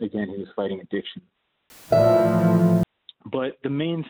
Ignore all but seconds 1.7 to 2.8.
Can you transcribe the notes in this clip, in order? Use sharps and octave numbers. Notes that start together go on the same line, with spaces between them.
A2 E3 F3 E5